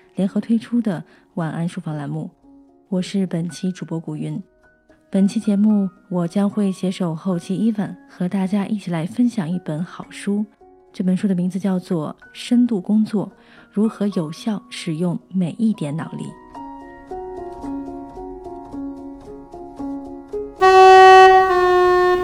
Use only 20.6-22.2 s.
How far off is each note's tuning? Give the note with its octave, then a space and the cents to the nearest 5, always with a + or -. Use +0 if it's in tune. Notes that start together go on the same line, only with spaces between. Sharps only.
F#4 +35
F#4 -45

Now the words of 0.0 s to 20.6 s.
联合推出的晚安书房栏目，我是本期主播古云。本期节目，我将会携手后期伊文和大家一起来分享一本好书。这本书的名字叫做《深度工作：如何有效使用每一点脑力》。